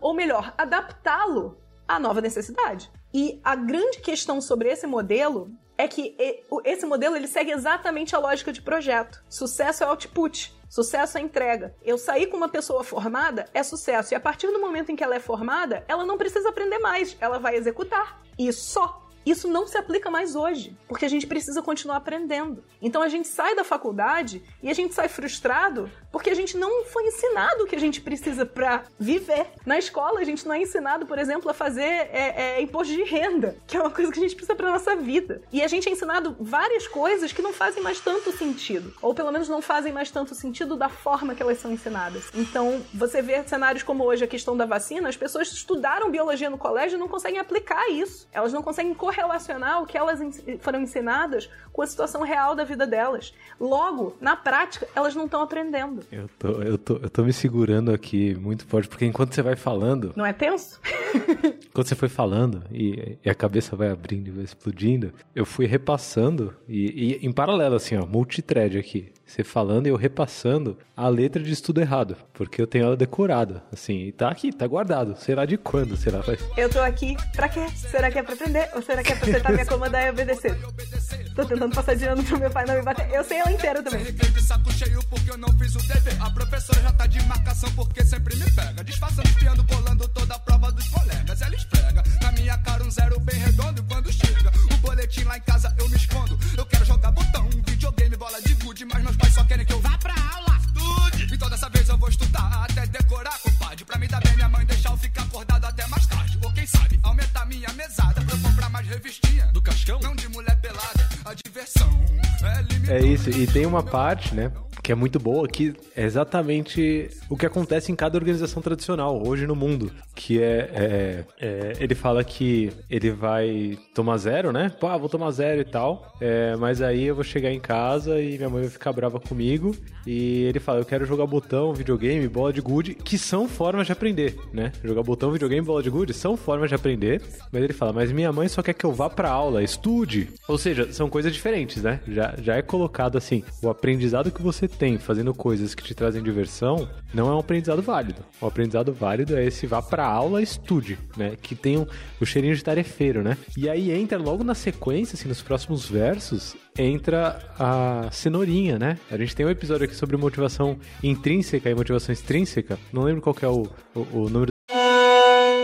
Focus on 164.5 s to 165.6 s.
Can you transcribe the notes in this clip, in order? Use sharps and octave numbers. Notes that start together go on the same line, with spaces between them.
B3 F#5